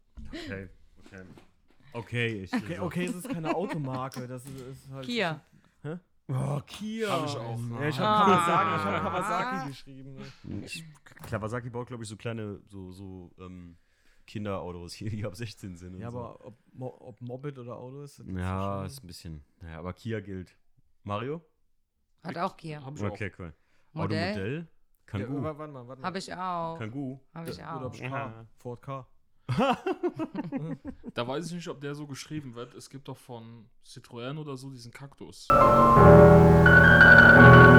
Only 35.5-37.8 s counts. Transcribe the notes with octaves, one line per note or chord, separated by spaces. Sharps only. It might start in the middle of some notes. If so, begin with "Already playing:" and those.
Already playing: F#1 D6 E6
C6
E2 B2 G3
F#6
G6
F#6
F#6
E2 B2 F#3
F#6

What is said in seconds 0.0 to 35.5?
Okay, okay. Okay, ich. Okay, okay, es ist keine Automarke. Das ist, ist halt. Kia. Oh, Kia. Hab ich auch. Ja, ich habe Ah. Kawasaki, ich hab Kawasaki geschrieben. ne. Ich, Kawasaki baut, glaube ich, so kleine, so, so ähm, Kinderautos hier, die ab 16 sind. und Ja, so. aber ob, Mo ob Moped oder Auto ist. das Ja, ist ist ein bisschen. Naja, aber Kia gilt. Mario? Hat auch Kia. Hab ich Okay, cool. Modell? Automodell? Ja, Kangoo. wa- warte mal, warte mal. Habe ich auch. Kangoo. Habe ich Oder hab auch. ich K. Ford K. Da weiß ich nicht, ob der so geschrieben wird. Es gibt doch von Citroën oder so diesen Kaktus.